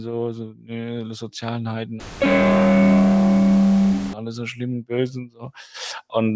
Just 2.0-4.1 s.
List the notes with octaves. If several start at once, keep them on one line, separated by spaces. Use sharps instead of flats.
G3 C#4 C#5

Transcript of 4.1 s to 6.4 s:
alles so schlimm und böse und so. Und